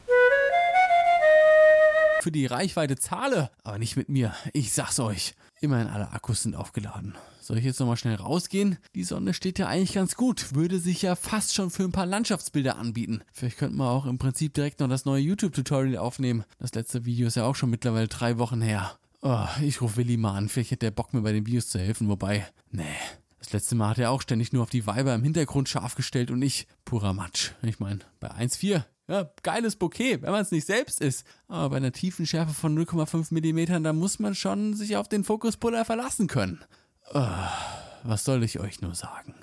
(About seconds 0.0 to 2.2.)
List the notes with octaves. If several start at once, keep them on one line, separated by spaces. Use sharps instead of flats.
B4
C#5
F5
F#5
F5
F5
D#5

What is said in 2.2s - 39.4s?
für die Reichweite zahle. Aber nicht mit mir. Ich sag's euch. Immerhin alle Akkus sind aufgeladen. Soll ich jetzt nochmal schnell rausgehen? Die Sonne steht ja eigentlich ganz gut. Würde sich ja fast schon für ein paar Landschaftsbilder anbieten. Vielleicht könnten wir auch im Prinzip direkt noch das neue YouTube-Tutorial aufnehmen. Das letzte Video ist ja auch schon mittlerweile drei Wochen her. Oh, ich rufe Willi mal an. Vielleicht hätte der Bock mir bei den Videos zu helfen. Wobei, nee. Das letzte Mal hat er auch ständig nur auf die Weiber im Hintergrund scharf gestellt und ich purer Matsch. Ich meine, bei 1,4 Ja, geiles Bouquet, wenn man es nicht selbst ist. Aber bei einer tiefen Schärfe von 0,5 Millimetern, da muss man schon sich auf den Fokuspuller verlassen können. Oh, was soll ich euch nur sagen?